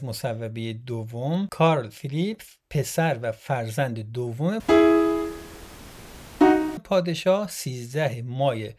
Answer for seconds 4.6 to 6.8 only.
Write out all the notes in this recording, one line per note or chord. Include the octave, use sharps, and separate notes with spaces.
E4 G#4
D#4 F#4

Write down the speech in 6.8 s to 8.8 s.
پادشاه 13 مای